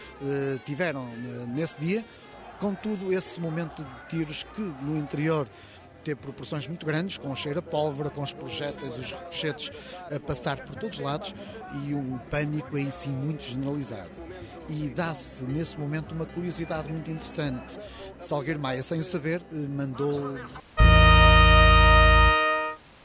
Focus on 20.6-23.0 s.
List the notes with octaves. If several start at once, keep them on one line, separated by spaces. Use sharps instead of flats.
A1 E2 D#4 A#4 D#5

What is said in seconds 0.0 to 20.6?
eh, tiveram eh, nesse dia. Contudo, esse momento de tiros que no interior ter proporções muito grandes, com cheiro a pólvora, com os projéteis, os ricochetes a passar por todos os lados e um pânico aí sim muito generalizado. E dá-se nesse momento uma curiosidade muito interessante. Salgueiro Maia, sem o saber, mandou